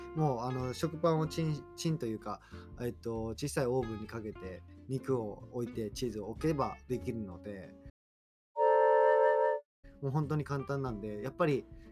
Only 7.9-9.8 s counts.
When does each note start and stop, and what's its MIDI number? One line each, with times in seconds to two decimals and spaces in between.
8.57 9.54 69
8.57 9.54 72
8.57 9.54 74
8.57 9.54 82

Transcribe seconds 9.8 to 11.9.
もう本当に簡単なんでやっぱり